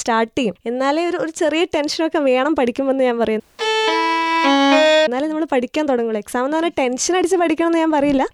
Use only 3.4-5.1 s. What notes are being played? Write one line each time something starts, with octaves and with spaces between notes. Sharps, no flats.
A4
E4
C#4
D#4